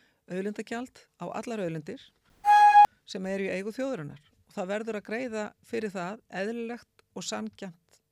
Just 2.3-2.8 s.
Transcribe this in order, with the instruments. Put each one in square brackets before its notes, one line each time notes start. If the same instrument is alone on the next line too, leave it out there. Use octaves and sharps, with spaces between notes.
[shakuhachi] G#5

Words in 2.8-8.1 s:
sem er í eigu þjóðurinnar og það verður að greiða fyrir það eðlilegt og sangjant